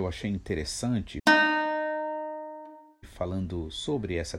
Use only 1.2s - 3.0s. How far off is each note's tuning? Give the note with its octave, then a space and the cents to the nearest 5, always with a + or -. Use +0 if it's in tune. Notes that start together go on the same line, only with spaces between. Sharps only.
D#4 -20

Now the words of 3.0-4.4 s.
falando sobre essa